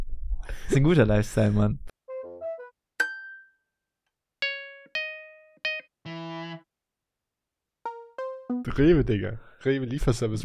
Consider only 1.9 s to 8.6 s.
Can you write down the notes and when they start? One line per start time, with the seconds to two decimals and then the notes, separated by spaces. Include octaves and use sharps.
2.08 C5
2.23 F2
2.41 E5
2.59 B4
3.00 G6
4.42 C#5
4.95 D#5
5.65 D#5
6.06 E3
7.85 A#4
8.18 C5
8.50 B3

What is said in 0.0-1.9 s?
Das ist ein guter Lifestyle, Mann.